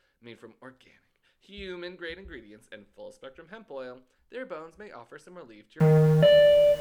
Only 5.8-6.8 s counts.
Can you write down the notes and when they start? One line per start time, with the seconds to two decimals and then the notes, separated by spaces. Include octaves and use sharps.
5.81 D#3
6.22 D5